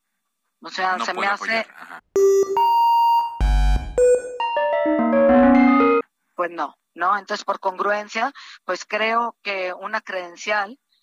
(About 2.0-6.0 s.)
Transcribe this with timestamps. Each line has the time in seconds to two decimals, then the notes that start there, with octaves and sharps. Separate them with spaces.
2.16 G4
2.57 A#5
3.41 G1
3.98 B4
4.40 A#5
4.57 D5
4.73 E5
4.86 D#4
4.99 A#3
5.13 C#5
5.29 B3
5.43 C#4
5.55 C7
5.67 D#6
5.80 A#4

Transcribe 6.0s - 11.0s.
pues no, ¿no? Entonces, por congruencia, pues creo que una credencial